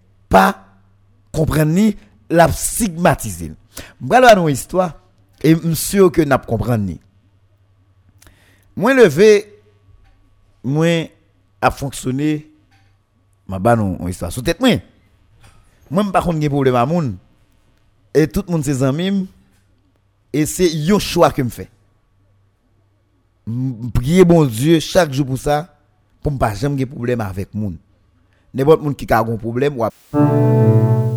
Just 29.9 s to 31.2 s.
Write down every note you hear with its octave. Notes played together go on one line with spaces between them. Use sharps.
B2 D3 A3
A2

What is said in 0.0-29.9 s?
pas comprendre ni la stigmatiser voilà nos histoire et monsieur que n'a comprendre ni. Moins levé moins a fonctionné ma ban on histoire sous tête moi moi pas contre gen problème à moun. Et tout le monde ses amis et c'est un choix que me fait M- prier bon Dieu chaque jour pour ça pour me pas jamais avoir problème avec moun. N'importe moun qui a un problème ou a